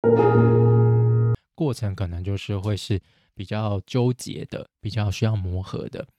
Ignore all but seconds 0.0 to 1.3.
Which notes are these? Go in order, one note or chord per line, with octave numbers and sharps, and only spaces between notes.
A#2 A#4
G#4
A#2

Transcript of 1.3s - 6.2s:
过程，可能就是会是比较纠结的，比较需要磨合的。